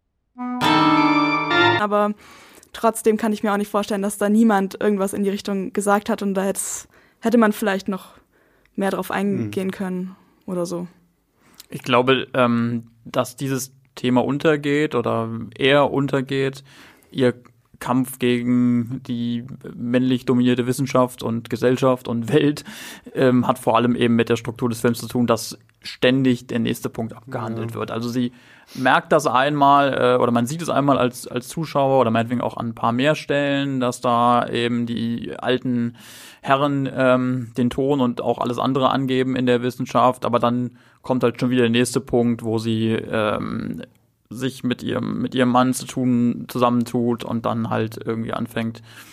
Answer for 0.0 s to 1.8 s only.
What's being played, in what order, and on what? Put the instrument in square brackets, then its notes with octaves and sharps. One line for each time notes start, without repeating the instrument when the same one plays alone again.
[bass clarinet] B3
[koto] D#3 G3 A4 [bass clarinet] D4
[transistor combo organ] D6
[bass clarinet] A2 [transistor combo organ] F4 A5 A#5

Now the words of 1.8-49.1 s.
aber trotzdem kann ich mir auch nicht vorstellen, dass da niemand irgendwas in die Richtung gesagt hat und da hätte man vielleicht noch mehr drauf eingehen mhm. können oder so. Ich glaube, ähm, dass dieses Thema untergeht oder eher untergeht. Ihr Kampf gegen die männlich dominierte Wissenschaft und Gesellschaft und Welt ähm, hat vor allem eben mit der Struktur des Films zu tun, dass ständig der nächste Punkt abgehandelt ja. wird. Also sie merkt das einmal äh, oder man sieht es einmal als, als Zuschauer oder meinetwegen auch an ein paar mehr Stellen, dass da eben die alten Herren ähm, den Ton und auch alles andere angeben in der Wissenschaft, aber dann kommt halt schon wieder der nächste Punkt, wo sie ähm, sich mit ihrem, mit ihrem Mann zu tun, zusammentut und dann halt irgendwie anfängt,